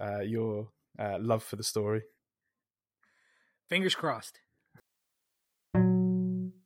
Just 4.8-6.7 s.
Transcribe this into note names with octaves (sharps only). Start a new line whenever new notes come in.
A#2 F#3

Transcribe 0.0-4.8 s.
uh, your uh, love for the story. Fingers crossed.